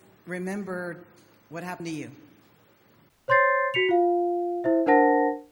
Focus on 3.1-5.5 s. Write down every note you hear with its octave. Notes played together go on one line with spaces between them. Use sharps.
C5 C#5 C6 G6 A6 C7
F#4 B6 C#7 F7
F4 F5
E4 C5 E5
D4 A#4 C5 F#5 A5 A#6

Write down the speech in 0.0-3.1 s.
remember what happened to you.